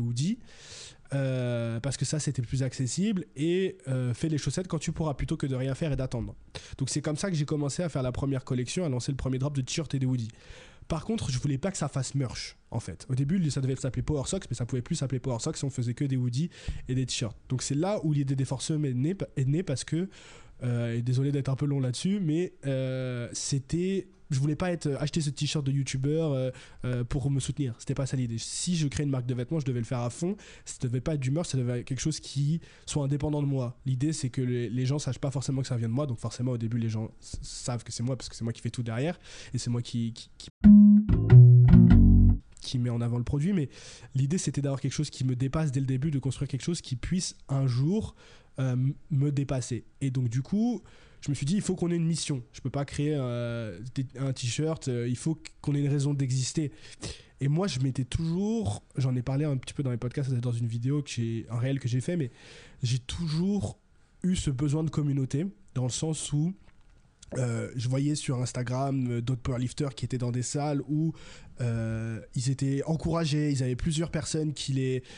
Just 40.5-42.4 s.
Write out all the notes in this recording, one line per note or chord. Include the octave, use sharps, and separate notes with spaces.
G#3
A1 F4
B2
A#2 F3
F#1 F#2